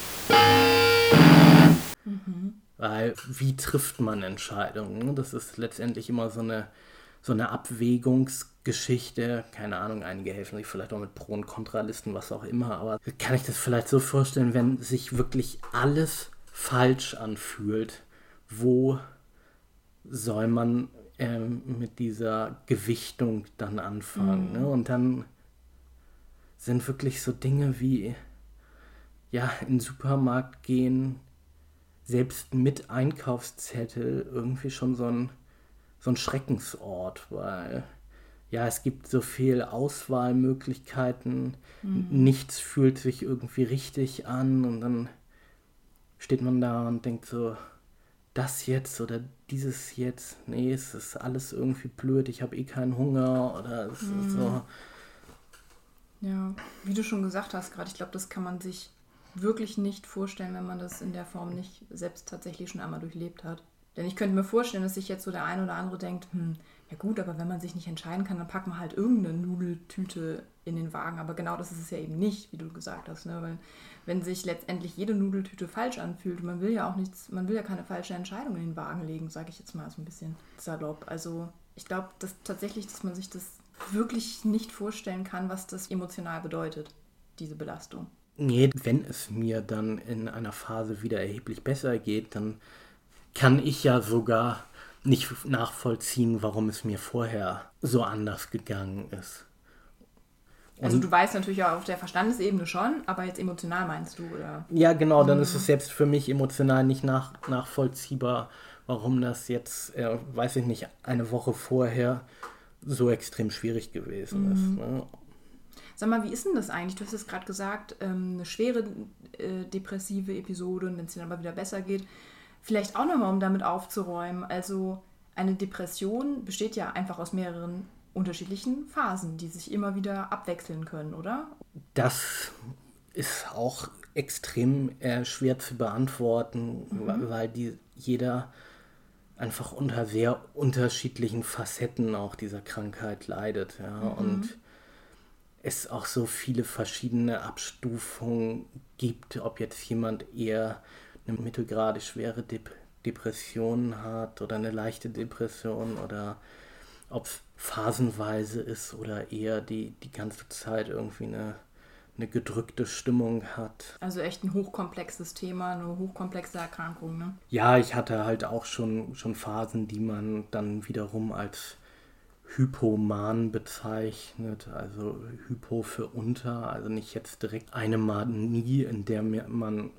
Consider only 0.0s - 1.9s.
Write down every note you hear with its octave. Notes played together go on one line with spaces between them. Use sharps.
A#4 G#5
E2 D3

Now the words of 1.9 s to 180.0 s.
Mhm. Weil wie trifft man Entscheidungen? Das ist letztendlich immer so eine, so eine Abwägungs- Geschichte, keine Ahnung, einige helfen sich vielleicht auch mit Pro- und Kontralisten, was auch immer, aber kann ich das vielleicht so vorstellen, wenn sich wirklich alles falsch anfühlt, wo soll man ähm, mit dieser Gewichtung dann anfangen? Mhm. Ne? Und dann sind wirklich so Dinge wie, ja, in den Supermarkt gehen, selbst mit Einkaufszettel irgendwie schon so ein, so ein Schreckensort, weil ja, es gibt so viel Auswahlmöglichkeiten, mhm. nichts fühlt sich irgendwie richtig an und dann steht man da und denkt so, das jetzt oder dieses jetzt, nee, es ist alles irgendwie blöd, ich habe eh keinen Hunger oder es mhm. ist so. Ja, wie du schon gesagt hast gerade, ich glaube, das kann man sich wirklich nicht vorstellen, wenn man das in der Form nicht selbst tatsächlich schon einmal durchlebt hat. Denn ich könnte mir vorstellen, dass sich jetzt so der ein oder andere denkt, hm, ja gut, aber wenn man sich nicht entscheiden kann, dann packt man halt irgendeine Nudeltüte in den Wagen. Aber genau das ist es ja eben nicht, wie du gesagt hast. Ne? Weil wenn sich letztendlich jede Nudeltüte falsch anfühlt, man will ja auch nichts, man will ja keine falsche Entscheidung in den Wagen legen, sage ich jetzt mal so ein bisschen salopp. Also ich glaube, dass tatsächlich, dass man sich das wirklich nicht vorstellen kann, was das emotional bedeutet, diese Belastung. Nee, wenn es mir dann in einer Phase wieder erheblich besser geht, dann kann ich ja sogar nicht nachvollziehen, warum es mir vorher so anders gegangen ist. Und also du weißt natürlich auch auf der Verstandesebene schon, aber jetzt emotional meinst du, oder? Ja, genau, dann mhm. ist es selbst für mich emotional nicht nach, nachvollziehbar, warum das jetzt, äh, weiß ich nicht, eine Woche vorher so extrem schwierig gewesen mhm. ist. Ne? Sag mal, wie ist denn das eigentlich? Du hast es gerade gesagt, ähm, eine schwere äh, depressive Episode, wenn es dir dann aber wieder besser geht. Vielleicht auch nochmal, um damit aufzuräumen. Also eine Depression besteht ja einfach aus mehreren unterschiedlichen Phasen, die sich immer wieder abwechseln können, oder? Das ist auch extrem äh, schwer zu beantworten, mhm. weil die, jeder einfach unter sehr unterschiedlichen Facetten auch dieser Krankheit leidet. Ja? Mhm. Und es auch so viele verschiedene Abstufungen gibt, ob jetzt jemand eher eine mittelgradig schwere Dep Depression hat oder eine leichte Depression oder ob es phasenweise ist oder eher die, die ganze Zeit irgendwie eine, eine gedrückte Stimmung hat. Also echt ein hochkomplexes Thema, eine hochkomplexe Erkrankung, ne? Ja, ich hatte halt auch schon, schon Phasen, die man dann wiederum als Hypoman bezeichnet, also Hypo für unter, also nicht jetzt direkt eine Manie, in der man